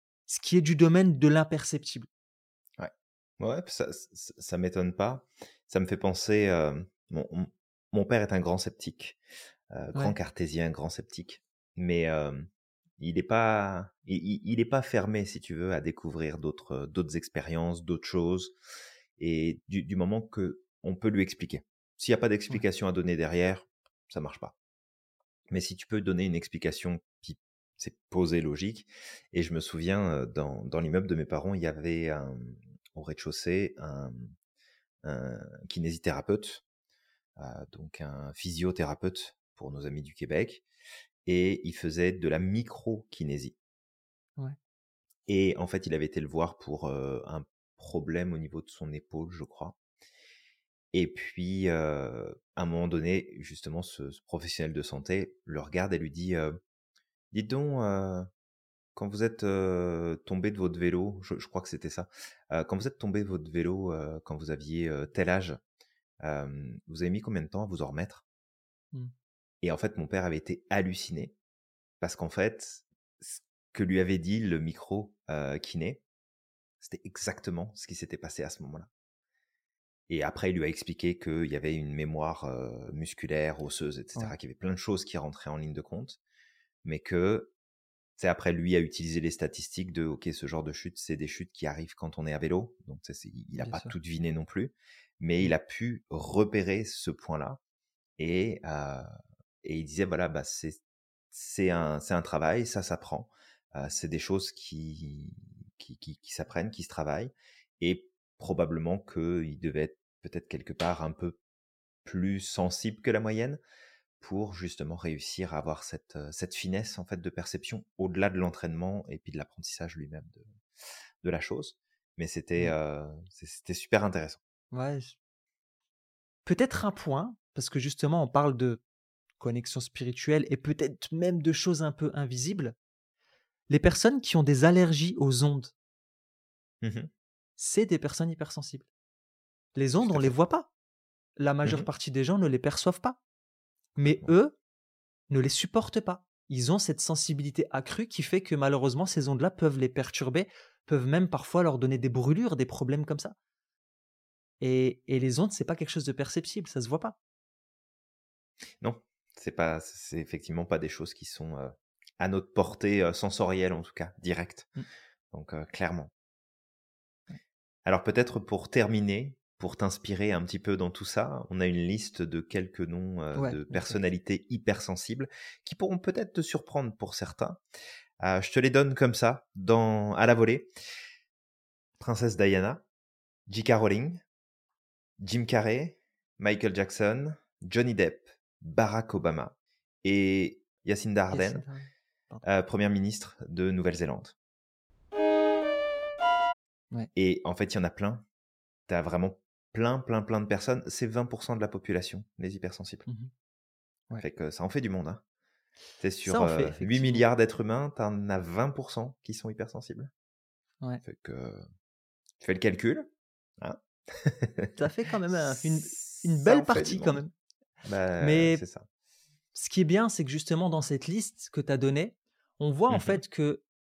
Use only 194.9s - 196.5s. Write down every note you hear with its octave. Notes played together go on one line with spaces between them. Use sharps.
D#4 G#4
D5
F5 B5